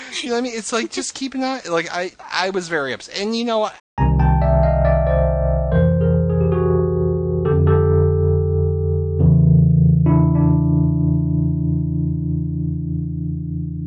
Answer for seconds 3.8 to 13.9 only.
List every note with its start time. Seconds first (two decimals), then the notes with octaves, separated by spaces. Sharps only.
3.98 C2 C3 D#3 G#5 A#5
4.19 G5 A5
4.42 D5 E5
4.63 D#5 F5
4.85 D5 E5
5.07 C5 D5
5.72 F2 C3 E3 A#4 C5
6.01 G#4 A#4
6.30 G#4
6.41 G4
6.52 F#4 G#4
7.45 D3 G4 A4
7.50 F2
7.67 G4 A4
9.19 E2 C#3 E3
10.06 D4 E4
10.35 D4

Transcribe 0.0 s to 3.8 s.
you know what I mean? It's like just keep an eye. Like I, I was very upset, and you know, what?